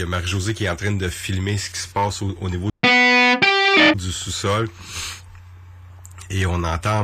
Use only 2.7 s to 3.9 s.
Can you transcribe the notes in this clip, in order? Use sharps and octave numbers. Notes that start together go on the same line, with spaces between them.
B3
G4 G5
D#4 D5